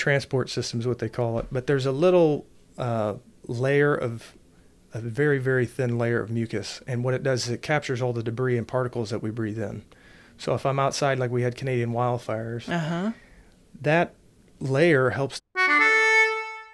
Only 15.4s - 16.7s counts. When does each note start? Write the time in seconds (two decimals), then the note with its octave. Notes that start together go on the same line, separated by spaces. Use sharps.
15.57 F#4
15.68 D4
15.80 A4